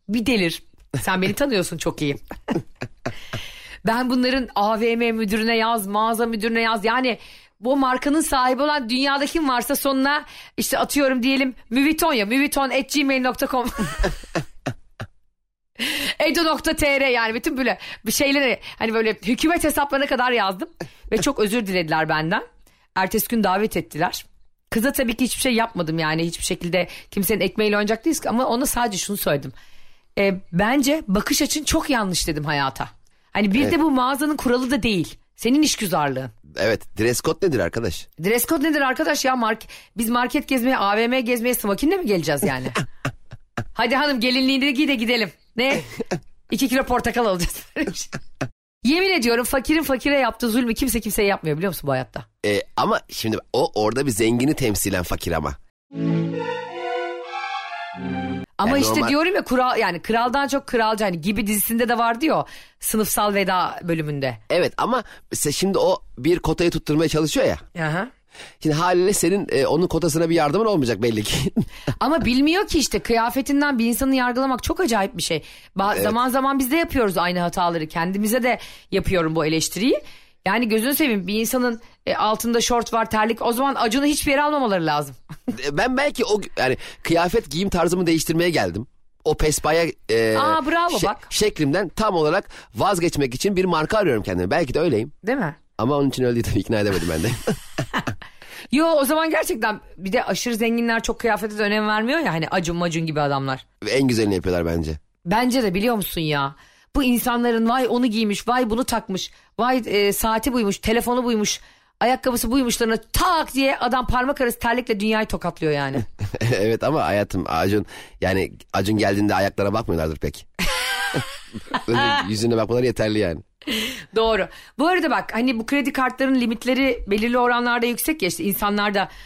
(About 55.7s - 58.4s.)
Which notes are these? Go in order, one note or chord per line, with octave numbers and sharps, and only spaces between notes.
A2 E3 A3 C#4
A#4 B4 A5 A#5
F4 B4 F5 F#5
G5 G#5 C#6 D6 E6
F5 G#5 A5
F#2 C3 G5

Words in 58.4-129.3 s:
Ama Yani işte normal- diyorum ya kural yani kraldan çok kralcı hani gibi dizisinde de vardı ya sınıfsal veda bölümünde. Evet ama şimdi o bir kotayı tutturmaya çalışıyor ya. Aha. Şimdi haliyle senin e, onun kotasına bir yardımın olmayacak belli ki. Ama bilmiyor ki işte kıyafetinden bir insanı yargılamak çok acayip bir şey. Ba- Zaman zaman biz de yapıyoruz aynı hataları. Kendimize de yapıyorum bu eleştiriyi. Yani gözünü seveyim bir insanın e, altında şort var terlik o zaman acını hiçbir yere almamaları lazım. E, ben belki o yani kıyafet giyim tarzımı değiştirmeye geldim. O pespaya e, Aa, bravo bak. şeklimden tam olarak vazgeçmek için bir marka arıyorum kendime. Belki de öyleyim. Değil mi? Ama onun için öyle değil tabii ikna edemedim ben de. Yo o zaman gerçekten bir de aşırı zenginler çok kıyafete de önem vermiyor ya hani acun macun gibi adamlar. En güzelini yapıyorlar bence. Bence de biliyor musun ya? Bu insanların vay onu giymiş, vay bunu takmış, vay e, saati buymuş, telefonu buymuş, ayakkabısı buymuşlarına tak diye adam parmak arası terlikle dünyayı tokatlıyor yani. evet ama hayatım Acun yani Acun geldiğinde ayaklara bakmıyorlardır pek. Böyle yüzüne bakmaları yeterli yani. Doğru. Bu arada bak hani bu kredi kartlarının limitleri belirli oranlarda yüksek ya işte insanlar da